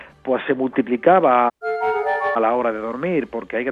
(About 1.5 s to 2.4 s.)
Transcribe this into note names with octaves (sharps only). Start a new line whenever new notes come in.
A4 F5 F6
A4 F#5 A#5
G#4
D5 G5
G5 C#6